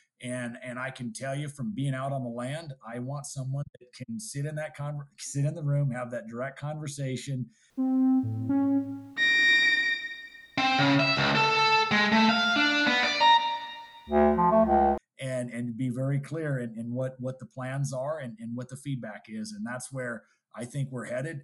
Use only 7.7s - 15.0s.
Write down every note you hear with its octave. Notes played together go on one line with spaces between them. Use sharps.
C4
A2
C#4
A#6 D7
C4
C#3
E5
C#2
A4
G#3
A3
F5
D4
B3
D5
A#5
D2
F3
A3
C#2